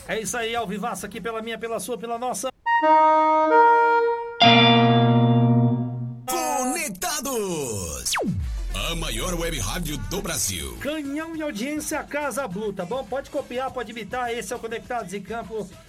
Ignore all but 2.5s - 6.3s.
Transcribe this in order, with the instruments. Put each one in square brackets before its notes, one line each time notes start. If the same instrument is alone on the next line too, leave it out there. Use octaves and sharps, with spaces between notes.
[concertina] A#5
D#4
A#4
[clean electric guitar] B2 A#3 F5